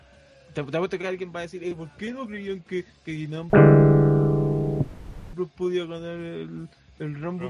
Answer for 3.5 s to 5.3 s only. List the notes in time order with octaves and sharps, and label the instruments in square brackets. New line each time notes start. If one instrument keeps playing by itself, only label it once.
[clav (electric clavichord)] D3 E3 G3 G#3